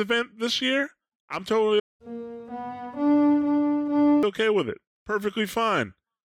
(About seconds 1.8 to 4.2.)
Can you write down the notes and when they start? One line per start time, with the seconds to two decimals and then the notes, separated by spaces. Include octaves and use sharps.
2.03 A#3
2.51 B3
2.96 D4
3.44 D4
3.90 D4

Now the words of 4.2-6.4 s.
okay with it. Perfectly fine.